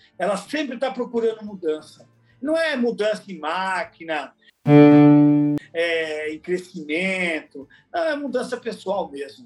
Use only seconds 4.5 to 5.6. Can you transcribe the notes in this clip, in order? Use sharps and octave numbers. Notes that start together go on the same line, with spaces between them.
D3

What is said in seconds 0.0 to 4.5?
ela sempre está procurando mudança. Não é mudança em máquina,